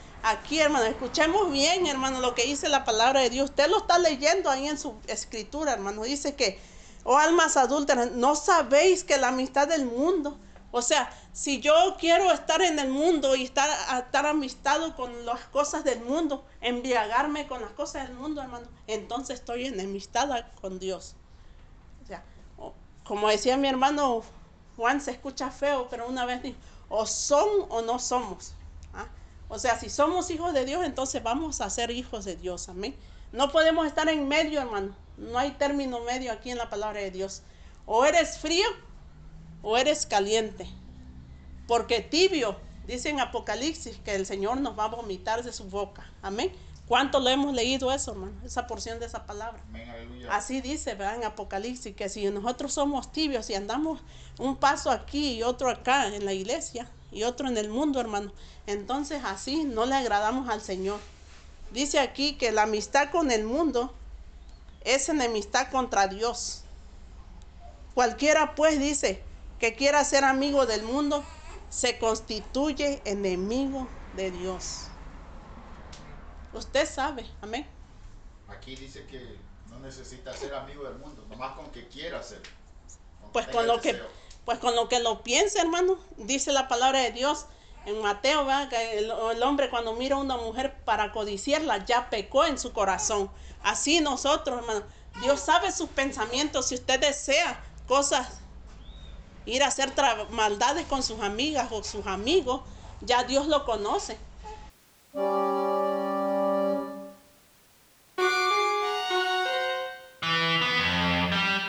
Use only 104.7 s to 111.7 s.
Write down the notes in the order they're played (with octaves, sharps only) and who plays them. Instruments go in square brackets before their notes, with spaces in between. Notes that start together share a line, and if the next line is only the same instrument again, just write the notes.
[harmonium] G3 C#4 D5
[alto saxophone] F#4 [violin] D6 C7
[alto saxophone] G#4
[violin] F#5 A#5
[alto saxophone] F#4
C5
[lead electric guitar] E3
B3
F2
G3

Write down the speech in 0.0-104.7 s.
aquí hermano, escuchemos bien hermano lo que dice la palabra de Dios. Usted lo está leyendo ahí en su escritura hermano. Dice que, oh almas adúlteras, ¿no sabéis que la amistad del mundo? O sea, si yo quiero estar en el mundo y estar, estar amistado con las cosas del mundo, embriagarme con las cosas del mundo, hermano, entonces estoy enemistada con Dios. Como decía mi hermano Juan, se escucha feo, pero una vez dijo, o son o no somos. ¿ah? O sea, si somos hijos de Dios, entonces vamos a ser hijos de Dios. Amén. No podemos estar en medio, hermano. No hay término medio aquí en la palabra de Dios. O eres frío o eres caliente. Porque tibio, dice en Apocalipsis, que el Señor nos va a vomitar de su boca. Amén. ¿Cuánto lo hemos leído eso, hermano? Esa porción de esa palabra. Amén. Así dice, ¿verdad? En Apocalipsis, que si nosotros somos tibios y andamos un paso aquí y otro acá en la iglesia y otro en el mundo, hermano, entonces así no le agradamos al Señor. Dice aquí que la amistad con el mundo es enemistad contra Dios. Cualquiera pues dice que quiera ser amigo del mundo, se constituye enemigo de Dios. Usted sabe, amén. Aquí dice que no necesita ser amigo del mundo, nomás con que quiera ser. Pues con lo que, pues con lo que lo piense, hermano, dice la palabra de Dios en Mateo, que el, el hombre cuando mira a una mujer para codiciarla ya pecó en su corazón. Así nosotros, hermano, Dios sabe sus pensamientos. Si usted desea cosas, ir a hacer maldades con sus amigas o sus amigos, ya Dios lo conoce.